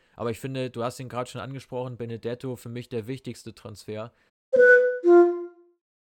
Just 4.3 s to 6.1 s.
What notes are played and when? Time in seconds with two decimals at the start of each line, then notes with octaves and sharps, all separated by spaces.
4.53 C5
4.57 B4
5.05 F4